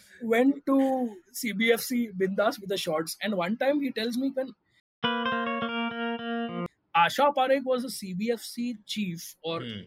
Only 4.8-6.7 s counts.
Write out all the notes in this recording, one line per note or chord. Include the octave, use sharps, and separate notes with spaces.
A#3 B4
C5
A#3
C#5
A#3
A#4
A#3
A#3
F3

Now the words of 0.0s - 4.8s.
went to CBFC Bindas with the shorts. And one time he tells me when